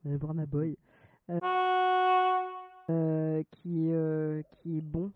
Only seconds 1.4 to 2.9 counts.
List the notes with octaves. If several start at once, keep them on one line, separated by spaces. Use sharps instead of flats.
F#4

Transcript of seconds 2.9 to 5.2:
qui qui est bon.